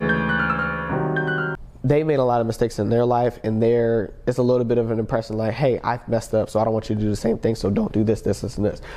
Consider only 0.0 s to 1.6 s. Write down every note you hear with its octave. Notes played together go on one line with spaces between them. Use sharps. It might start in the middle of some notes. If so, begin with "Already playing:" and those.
Already playing: D2 C#3 E3 G#3
G6
F#6
F6
E6
F6
C2 C3 D#3 F#3
G6
F#6
F6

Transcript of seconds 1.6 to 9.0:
they made a lot of mistakes in their life and there it's a little bit of an impression like hey i've messed up so i don't want you to do the same thing so don't do this this this and this.